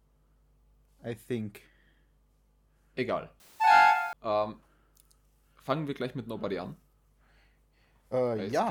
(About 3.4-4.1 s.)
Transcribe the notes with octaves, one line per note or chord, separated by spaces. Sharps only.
F5 F#5 G#5 A5